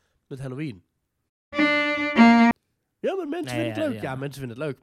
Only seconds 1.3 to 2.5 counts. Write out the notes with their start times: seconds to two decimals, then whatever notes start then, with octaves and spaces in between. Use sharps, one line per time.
1.55 D4
2.16 A#3